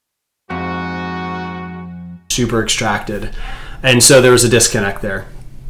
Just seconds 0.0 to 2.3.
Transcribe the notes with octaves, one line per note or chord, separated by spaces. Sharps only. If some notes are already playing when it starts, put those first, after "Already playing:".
F2 G#2 F#4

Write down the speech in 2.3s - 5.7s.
super extracted, and so there was a disconnect there.